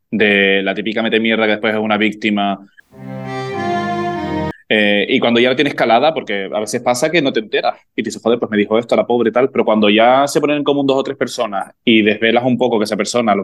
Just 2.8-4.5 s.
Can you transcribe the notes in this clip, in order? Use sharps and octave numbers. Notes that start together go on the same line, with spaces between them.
C3 G3 C4
G4
G#2 D#3 G3 F4
F2 C3 D#3 G3 D#4